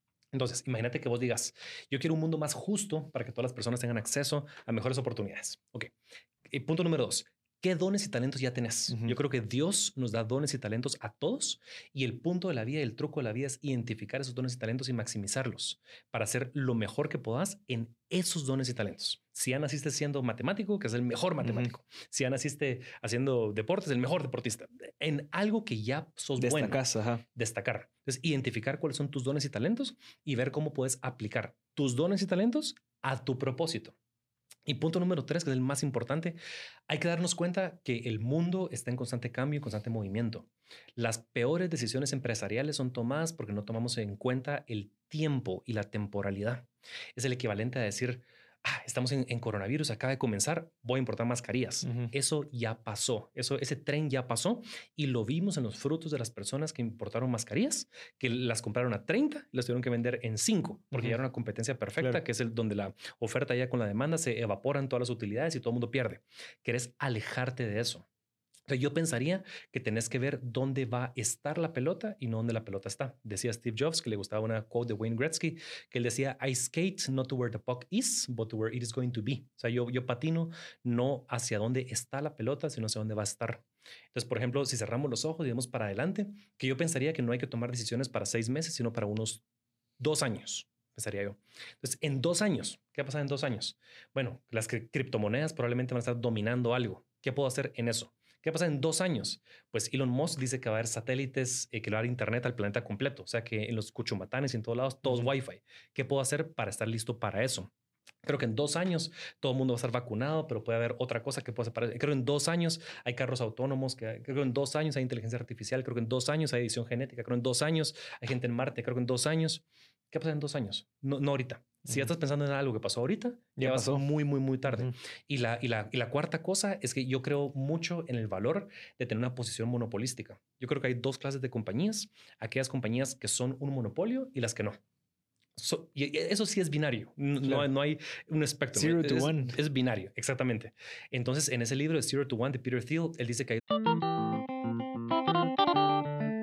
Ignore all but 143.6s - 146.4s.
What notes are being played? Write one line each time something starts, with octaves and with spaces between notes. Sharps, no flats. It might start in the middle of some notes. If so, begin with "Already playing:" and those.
A3 D5
E3 A#4
E3 G4
A2
C4
C4
A#2
C4
A#2
C4 E4
E3 G4
F4
C4
D4 G4
F4
D3 G4
D4
D3
A3